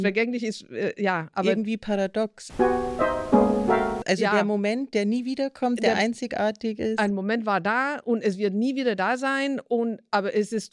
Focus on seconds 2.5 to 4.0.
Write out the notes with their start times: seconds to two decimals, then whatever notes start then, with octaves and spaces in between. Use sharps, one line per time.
2.59 B3 F#4 G4 G#5
2.99 D#4 C5 D#5 E5
3.32 G#3 A#3 B3 C#4 G#4
3.68 F#4 A4 A#4 E5 F5 G5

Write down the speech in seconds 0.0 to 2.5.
ist vergänglich ist, äh, ja. Aber Irgendwie paradox.